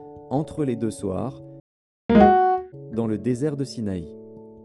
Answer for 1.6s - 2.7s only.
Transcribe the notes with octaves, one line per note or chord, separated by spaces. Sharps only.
A#3
G#3
F#4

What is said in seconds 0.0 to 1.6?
entre les deux soirs,